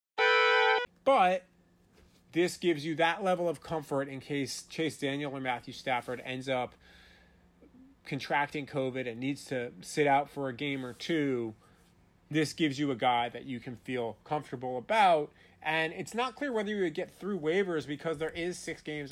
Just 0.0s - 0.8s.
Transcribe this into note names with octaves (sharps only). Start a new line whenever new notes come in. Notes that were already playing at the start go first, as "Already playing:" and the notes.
A4 B4 G5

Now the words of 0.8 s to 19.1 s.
but this gives you that level of comfort in case Chase Daniel or Matthew Stafford ends up contracting COVID and needs to sit out for a game or two. This gives you a guy that you can feel comfortable about. And it's not clear whether you would get through waivers because there is six games